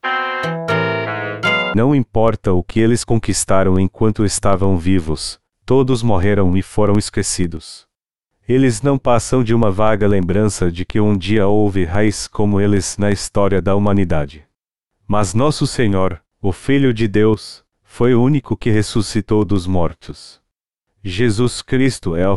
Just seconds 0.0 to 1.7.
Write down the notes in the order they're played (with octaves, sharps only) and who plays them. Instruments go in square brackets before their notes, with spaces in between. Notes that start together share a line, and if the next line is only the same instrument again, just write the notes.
[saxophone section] B2 C4
[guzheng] E3
[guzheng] A2 E3 [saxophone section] C3 A#4
[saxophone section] G#2
[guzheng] F#3 G#3 B3 [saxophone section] F5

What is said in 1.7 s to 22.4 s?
não importa o que eles conquistaram enquanto estavam vivos, todos morreram e foram esquecidos. Eles não passam de uma vaga lembrança de que um dia houve raiz como eles na história da humanidade. Mas nosso Senhor, o Filho de Deus, foi o único que ressuscitou dos mortos. Jesus Cristo é o